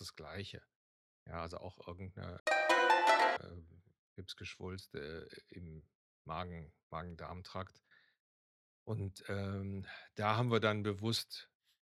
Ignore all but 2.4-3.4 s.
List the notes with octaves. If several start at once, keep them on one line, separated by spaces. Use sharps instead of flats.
D#5 G5
B3 C4 F4 B4
A5
D4 G4 E5
A#3 C4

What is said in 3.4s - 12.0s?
äh, Krebsgeschwulst, äh, im Magen Magen-Darm-Trakt. Und, ähm, da haben wir dann bewusst